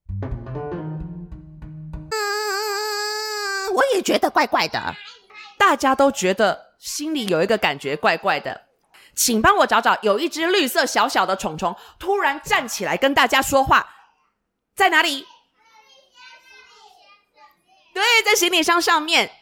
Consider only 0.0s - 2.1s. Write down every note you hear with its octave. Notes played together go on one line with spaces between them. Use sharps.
G2
C3
A#2
C3
D3
F3
D#3
F3
D#3
D#3
D#3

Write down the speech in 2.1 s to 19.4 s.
呃！我也觉得怪怪的，大家都觉得心里有一个感觉怪怪的。请帮我找找，有一只绿色小小的虫虫突然站起来跟大家说话，在哪里？对，在行李箱上面。